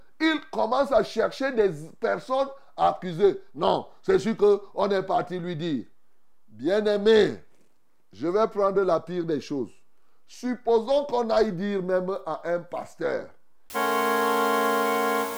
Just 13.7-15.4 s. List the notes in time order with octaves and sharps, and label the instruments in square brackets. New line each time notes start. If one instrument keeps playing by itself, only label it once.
[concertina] A3 C#4 A#4 C#5 F#5 C6